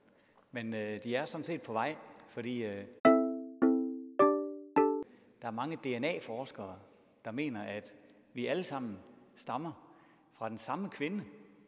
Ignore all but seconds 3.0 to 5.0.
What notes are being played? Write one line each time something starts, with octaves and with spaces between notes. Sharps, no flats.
C4 E4 A4 E5 E6
C4 E4 A4
D4 G4 D5 D6
D4 G4 A4 A5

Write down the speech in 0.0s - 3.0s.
men de er sådan set på vej, fordi